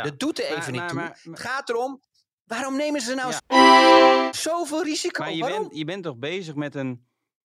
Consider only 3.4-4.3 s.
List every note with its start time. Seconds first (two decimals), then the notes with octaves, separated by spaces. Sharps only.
3.54 C4 E4 G4 B5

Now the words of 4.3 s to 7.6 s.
zoveel risico? Maar je waarom? bent, je bent toch bezig met een